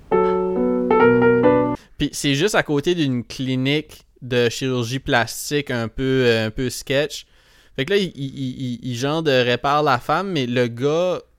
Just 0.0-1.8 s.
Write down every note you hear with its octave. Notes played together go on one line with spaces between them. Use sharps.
F#3 A4
B3
A4
B2 A#4
A#4
D4 B4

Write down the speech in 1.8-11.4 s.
Puis c'est juste à côté d'une clinique de chirurgie plastique un peu, euh, un peu sketch. Fait que là, il, il, il, il genre de répare la femme, mais le gars